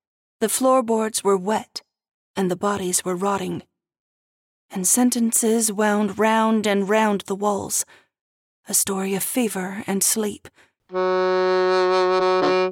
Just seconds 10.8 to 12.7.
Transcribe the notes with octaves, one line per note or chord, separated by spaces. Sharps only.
F#3
F#3
D3 F#3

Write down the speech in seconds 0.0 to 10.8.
the floorboards were wet and the bodies were rotting, and sentences wound round and round the walls, a story of fever and sleep,